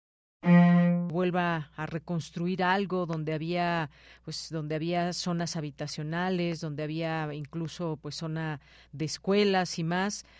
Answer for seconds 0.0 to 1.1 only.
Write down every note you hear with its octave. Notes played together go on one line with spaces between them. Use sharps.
F3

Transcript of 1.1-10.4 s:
vuelva a reconstruir algo, donde había, pues, donde había zonas habitacionales, donde había incluso pues zona de escuelas y más,